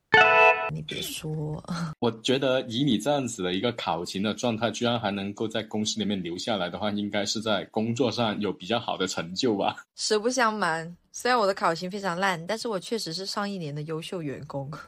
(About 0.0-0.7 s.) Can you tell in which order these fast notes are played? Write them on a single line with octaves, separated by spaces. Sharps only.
A4 F#5 E5 B4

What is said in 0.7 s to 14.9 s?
你别说，我觉得以你这样子的一个考勤的状态，居然还能够在公司里面留下来的话，应该是在工作上有比较好的成就吧？实不相瞒。虽然我的考勤非常烂，但是我确实是上一年的优秀员工。